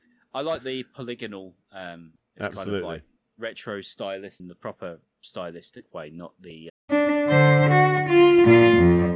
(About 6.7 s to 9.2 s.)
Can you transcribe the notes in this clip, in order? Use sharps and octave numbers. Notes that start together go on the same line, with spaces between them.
D4
D3 C5
F#4
F4
A#2 F4
F2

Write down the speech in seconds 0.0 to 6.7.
I like the polygonal. Um, it's kind of Absolutely. like retro stylist in the proper stylistic way, not the.